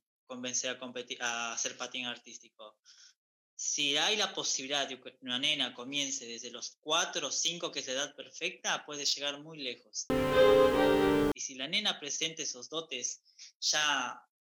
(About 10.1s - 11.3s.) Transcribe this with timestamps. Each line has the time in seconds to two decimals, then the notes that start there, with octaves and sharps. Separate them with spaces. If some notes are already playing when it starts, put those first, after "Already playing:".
Already playing: D3 G3 C4
10.32 G#4 C5
10.75 D3 G#3 D4 G4 A#4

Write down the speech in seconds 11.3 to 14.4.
Y si la nena presenta esos dotes ya